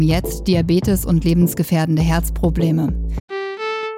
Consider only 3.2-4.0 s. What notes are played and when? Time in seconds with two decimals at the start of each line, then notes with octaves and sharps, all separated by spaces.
3.30 G4
3.59 A4